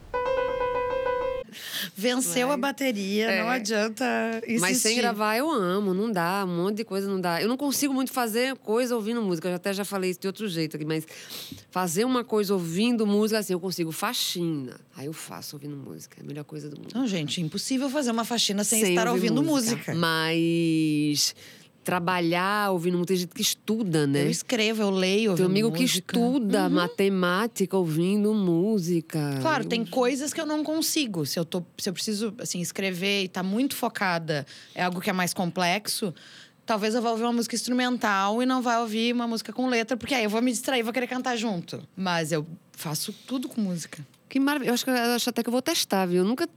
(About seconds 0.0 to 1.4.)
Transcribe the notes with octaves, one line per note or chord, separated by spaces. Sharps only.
B4
C5
B4
C5
B4
B4
C5
B4
C5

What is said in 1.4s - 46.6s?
Venceu Vai. a bateria, É. não adianta insistir. Mas sem gravar eu amo, não dá, um monte de coisa não dá. Eu não consigo muito fazer coisa ouvindo música, eu até já falei isso de outro jeito aqui, mas fazer uma coisa ouvindo música, assim, eu consigo faxina. Aí eu faço ouvindo música, é a melhor coisa do mundo. Não, gente, impossível fazer uma faxina sem, estar ouvir ouvindo música. Mas trabalhar ouvindo música, tem gente que estuda, né? Eu escrevo, eu leio. Tem amigo que música. Uhum. estuda matemática ouvindo música. Claro, tem coisas que eu não consigo. Se eu, tô, se eu preciso assim, escrever e tá muito focada, é algo que é mais complexo. Talvez eu vá ouvir uma música instrumental e não vá ouvir uma música com letra, porque aí eu vou me distrair, vou querer cantar junto. Mas eu faço tudo com música. Que maravilha. Eu acho, que, eu acho até que eu vou testar, viu? Eu nunca.